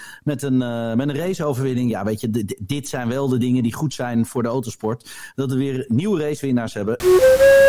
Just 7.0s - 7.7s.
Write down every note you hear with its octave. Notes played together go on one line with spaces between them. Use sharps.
F#4
C5
C#5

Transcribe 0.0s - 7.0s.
Met een, met een raceoverwinning. Ja, weet je, dit, zijn wel de dingen die goed zijn voor de autosport. Dat we weer nieuwe racewinnaars hebben.